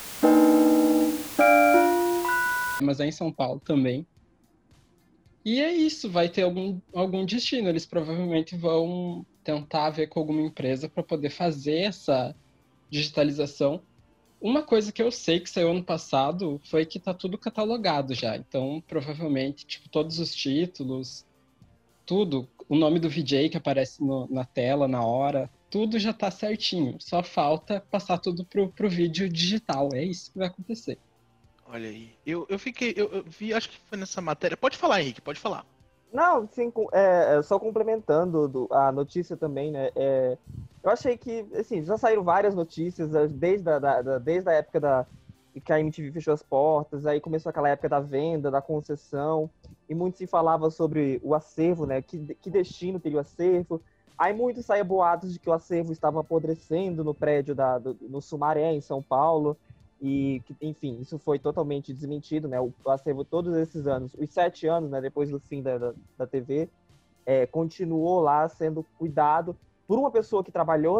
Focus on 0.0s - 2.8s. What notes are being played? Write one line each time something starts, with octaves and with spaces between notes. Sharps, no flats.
A#3 D4 D#4 B4 D#5 G5
D4 D5 F5 F6 D7
F4
B5 F#6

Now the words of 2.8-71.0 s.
mas é em São Paulo também. E é isso, vai ter algum, algum destino. Eles provavelmente vão tentar ver com alguma empresa para poder fazer essa digitalização. Uma coisa que eu sei que saiu ano passado foi que tá tudo catalogado já. Então, provavelmente, tipo, todos os títulos, tudo, o nome do VJ que aparece no, na tela na hora, tudo já tá certinho. Só falta passar tudo pro, pro vídeo digital. É isso que vai acontecer. Olha aí. Eu, eu fiquei. Eu, eu vi, acho que foi nessa matéria. Pode falar, Henrique, pode falar. Não, sim, é, é, só complementando do, a notícia também, né? É, eu achei que, assim, já saíram várias notícias é, desde a, da, desde a época da, que a MTV fechou as portas, aí começou aquela época da venda, da concessão, e muito se falava sobre o acervo, né? Que, que destino teria o acervo, Aí muito saía boatos de que o acervo estava apodrecendo no prédio da, do, no Sumaré, em São Paulo. E, enfim, isso foi totalmente desmentido, né? O acervo, todos esses anos, os sete anos, né, depois do fim da, da, da TV, é, continuou lá sendo cuidado por uma pessoa que trabalhou